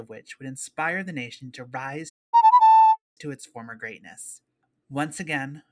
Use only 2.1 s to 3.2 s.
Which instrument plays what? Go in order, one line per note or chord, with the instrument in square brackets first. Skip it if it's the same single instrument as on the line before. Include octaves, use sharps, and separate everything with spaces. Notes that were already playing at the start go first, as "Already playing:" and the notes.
[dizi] A#5
A5
B5
A5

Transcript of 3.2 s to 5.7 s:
to its former greatness. Once again,